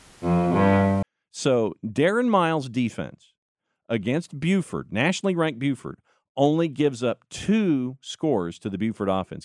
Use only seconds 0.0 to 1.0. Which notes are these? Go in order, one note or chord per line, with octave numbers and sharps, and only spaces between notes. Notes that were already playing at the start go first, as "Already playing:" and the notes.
F2
G2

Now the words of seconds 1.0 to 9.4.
So Darren Miles' defense against Buford, nationally ranked Buford, only gives up two scores to the Buford offense.